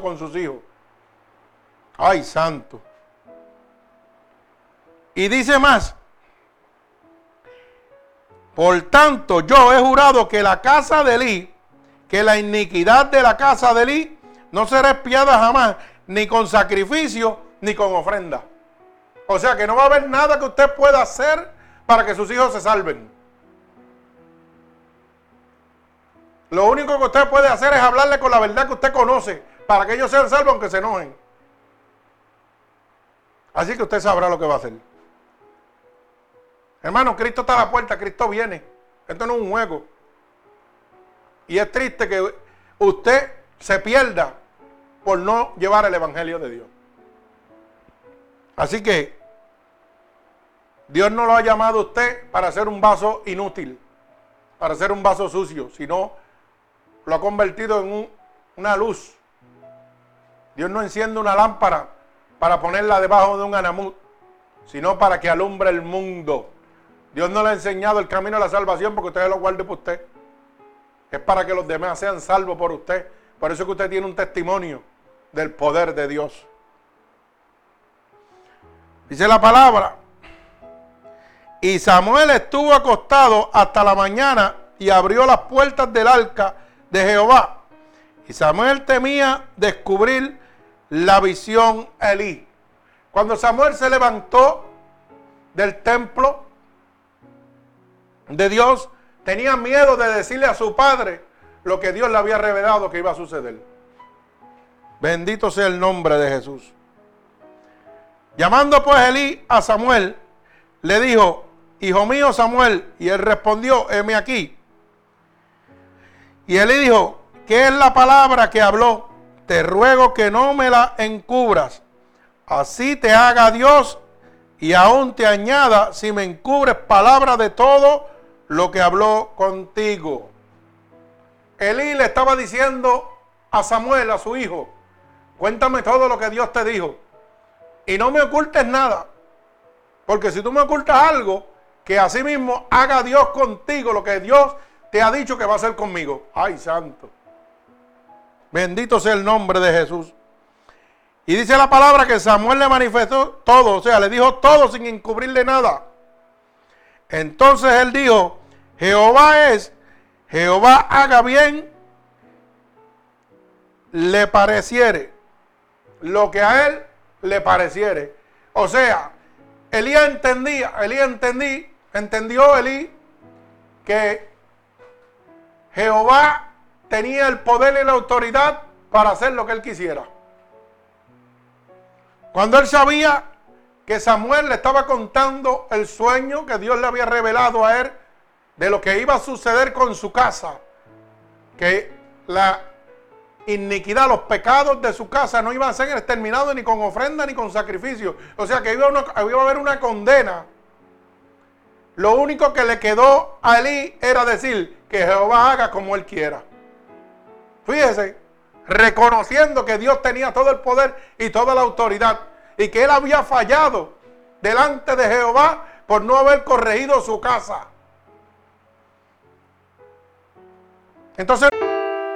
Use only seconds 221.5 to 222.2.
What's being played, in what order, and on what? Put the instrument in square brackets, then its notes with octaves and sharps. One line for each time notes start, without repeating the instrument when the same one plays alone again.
[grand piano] A4
E4 G4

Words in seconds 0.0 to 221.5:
con sus hijos. Ay, santo. Y dice más, por tanto yo he jurado que la casa de Eli, que la iniquidad de la casa de Eli no será espiada jamás, ni con sacrificio, ni con ofrenda. O sea que no va a haber nada que usted pueda hacer para que sus hijos se salven. Lo único que usted puede hacer es hablarle con la verdad que usted conoce para que ellos sean salvos aunque se enojen. Así que usted sabrá lo que va a hacer. Hermano, Cristo está a la puerta, Cristo viene. Esto no es un juego. Y es triste que usted se pierda por no llevar el Evangelio de Dios. Así que Dios no lo ha llamado a usted para ser un vaso inútil, para ser un vaso sucio, sino lo ha convertido en una luz. Dios no enciende una lámpara para ponerla debajo de un anamut, sino para que alumbre el mundo. Dios no le ha enseñado el camino a la salvación porque usted lo guarde por usted. Es para que los demás sean salvos por usted. Por eso es que usted tiene un testimonio del poder de Dios. Dice la palabra. Y Samuel estuvo acostado hasta la mañana y abrió las puertas del arca de Jehová. Y Samuel temía descubrir la visión Elí. Cuando Samuel se levantó del templo de Dios, tenía miedo de decirle a su padre lo que Dios le había revelado que iba a suceder. Bendito sea el nombre de Jesús. Llamando pues Elí a Samuel, le dijo, hijo mío Samuel, y él respondió, heme aquí. Y Elí dijo, ¿qué es la palabra que habló? te ruego que no me la encubras. Así te haga Dios y aún te añada si me encubres palabra de todo lo que habló contigo. Elí le estaba diciendo a Samuel, a su hijo, cuéntame todo lo que Dios te dijo. Y no me ocultes nada. Porque si tú me ocultas algo, que así mismo haga Dios contigo lo que Dios te ha dicho que va a hacer conmigo. Ay, santo. Bendito sea el nombre de Jesús. Y dice la palabra que Samuel le manifestó todo, o sea, le dijo todo sin encubrirle nada. Entonces él dijo, Jehová es, Jehová haga bien, le pareciere, lo que a él le pareciere. O sea, Elías entendía, Elías entendí, entendió Elí que Jehová tenía el poder y la autoridad para hacer lo que él quisiera. Cuando él sabía que Samuel le estaba contando el sueño que Dios le había revelado a él de lo que iba a suceder con su casa, que la iniquidad, los pecados de su casa no iban a ser exterminados ni con ofrenda ni con sacrificio. O sea que iba, a haber una condena. Lo único que le quedó a Elí era decir que Jehová haga como él quiera. Fíjese, reconociendo que Dios tenía todo el poder y toda la autoridad y que él había fallado delante de Jehová por no haber corregido su casa. Entonces